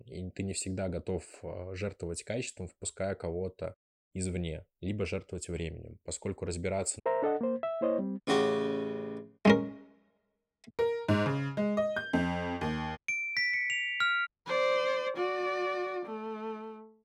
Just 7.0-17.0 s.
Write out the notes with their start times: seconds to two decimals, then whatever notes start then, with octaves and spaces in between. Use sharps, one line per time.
7.06 A#4 C5 E5 A#5
7.22 D4 A4 D#5 F#5
7.41 A#3 C5
7.63 E5
7.81 A#3 E4 C5 C#5 D#5
7.98 G3 C4
8.27 A1 C#3 F#4 G4
9.45 G#3 C#4 A#4
10.79 A#4
11.08 G#2
11.26 C#3
11.57 G#3
11.77 D#5
11.96 G6
12.13 F2
12.61 D#2
13.08 D7
13.37 B6
13.53 C#7
13.70 F7
14.00 F6
14.47 C5 D5
15.17 F#4 D5
16.06 A3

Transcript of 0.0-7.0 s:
И ты не всегда готов э, жертвовать качеством, впуская кого-то извне, либо жертвовать временем, поскольку разбираться,